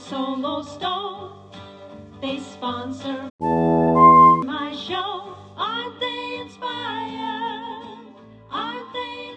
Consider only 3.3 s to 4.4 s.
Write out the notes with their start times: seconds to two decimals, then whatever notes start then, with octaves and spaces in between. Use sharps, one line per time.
3.41 E2 A5
3.94 C6